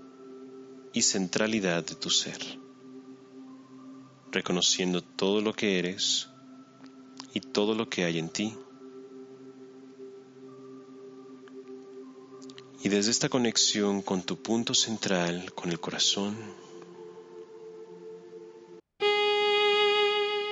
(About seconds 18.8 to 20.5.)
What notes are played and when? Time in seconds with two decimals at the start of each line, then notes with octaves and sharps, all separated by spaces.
19.01 G#4